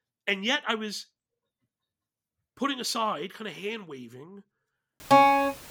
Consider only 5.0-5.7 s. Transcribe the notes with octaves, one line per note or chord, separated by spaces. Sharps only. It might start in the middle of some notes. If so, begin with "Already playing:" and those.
C#4